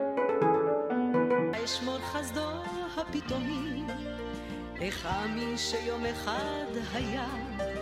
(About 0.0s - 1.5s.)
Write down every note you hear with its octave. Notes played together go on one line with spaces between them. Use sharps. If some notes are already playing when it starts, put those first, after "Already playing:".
Already playing: G#3 C#4
C#4 B4
A4
E3 G#4
A4
D4
B3
E3 B4
B4
E3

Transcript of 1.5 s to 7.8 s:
אשמור חסדו הפתאומי, איך אאמין שיום אחד היה?